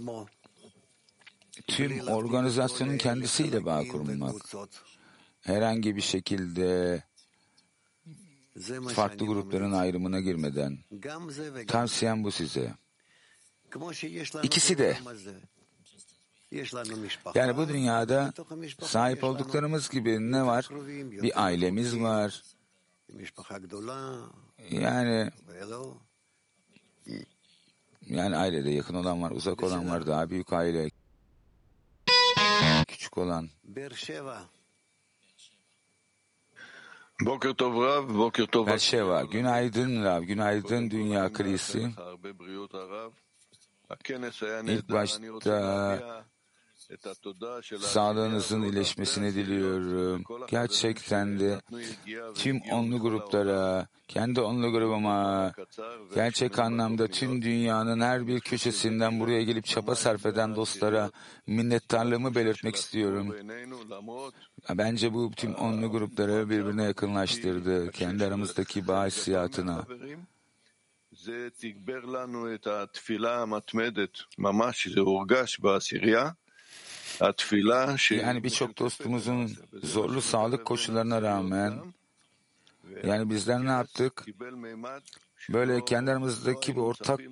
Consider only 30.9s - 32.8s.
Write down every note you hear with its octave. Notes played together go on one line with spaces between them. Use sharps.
B4
G#3
D#2